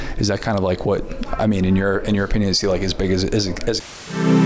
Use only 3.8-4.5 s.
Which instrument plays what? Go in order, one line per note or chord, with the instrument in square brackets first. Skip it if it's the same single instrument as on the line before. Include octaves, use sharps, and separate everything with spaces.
[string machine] C3 E3 G3 C4 A4